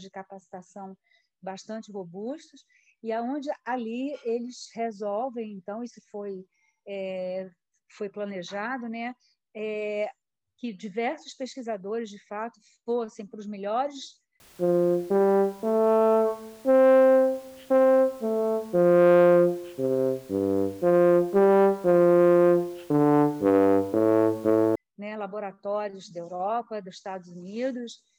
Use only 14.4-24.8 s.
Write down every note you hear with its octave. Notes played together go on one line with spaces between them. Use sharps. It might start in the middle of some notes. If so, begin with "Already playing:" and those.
F3
G3
A3
C4
C4
A3
F3
C3
G2
F3
G3
F3
D3
G2
A2
A2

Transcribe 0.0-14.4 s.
de capacitação bastante robustos, e aonde ali eles resolvem, então, isso foi, é, foi planejado, né, é, que diversos pesquisadores, de fato, fossem para os melhores